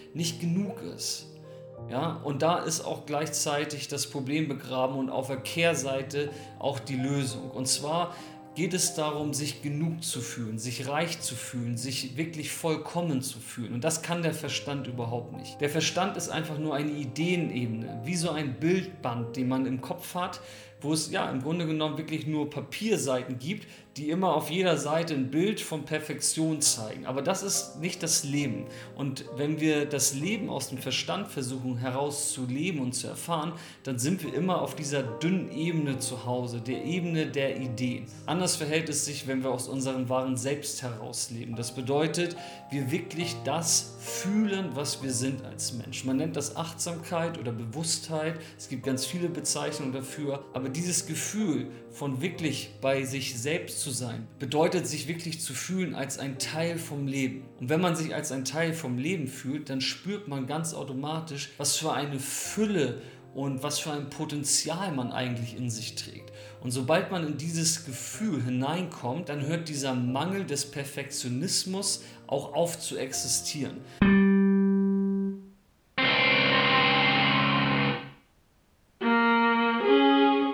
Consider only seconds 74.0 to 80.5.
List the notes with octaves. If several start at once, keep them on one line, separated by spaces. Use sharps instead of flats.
G3
C#2 C4
A#3
C#4 G#4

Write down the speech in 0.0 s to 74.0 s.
nicht genug ist. Ja, und da ist auch gleichzeitig das Problem begraben und auf der Kehrseite auch die Lösung. Und zwar geht es darum, sich genug zu fühlen, sich reich zu fühlen, sich wirklich vollkommen zu fühlen. Und das kann der Verstand überhaupt nicht. Der Verstand ist einfach nur eine Ideenebene, wie so ein Bildband, den man im Kopf hat, wo es ja im Grunde genommen wirklich nur Papierseiten gibt, die immer auf jeder Seite ein Bild von Perfektion zeigen. Aber das ist nicht das Leben. Und wenn wir das Leben aus dem Verstand versuchen herauszuleben und zu erfahren, dann sind wir immer auf dieser dünnen Ebene zu Hause, der Ebene der Ideen. Anders verhält es sich, wenn wir aus unserem wahren Selbst herausleben. Das bedeutet, wir wirklich das fühlen, was wir sind als Mensch. Man nennt das Achtsamkeit oder Bewusstheit. Es gibt ganz viele Bezeichnungen dafür. Aber dieses Gefühl von wirklich bei sich selbst zu sein, bedeutet sich wirklich zu fühlen als ein Teil vom Leben. Und wenn man sich als ein Teil vom Leben fühlt, dann spürt man ganz automatisch, was für eine Fülle und was für ein Potenzial man eigentlich in sich trägt. Und sobald man in dieses Gefühl hineinkommt, dann hört dieser Mangel des Perfektionismus auch auf zu existieren.